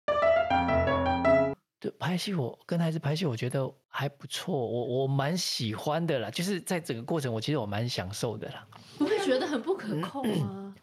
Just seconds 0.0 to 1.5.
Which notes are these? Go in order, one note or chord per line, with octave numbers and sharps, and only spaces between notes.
D5
E5
F5
F2 G5
F1 E5
F2 C#5
F2 G5
C#3 E5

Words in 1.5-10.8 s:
对拍戏，我跟孩子拍戏，我觉得还不错。我我蛮喜欢的啦，就是在整个过程，我其实我蛮享受的啦。不会觉得很不可控吗？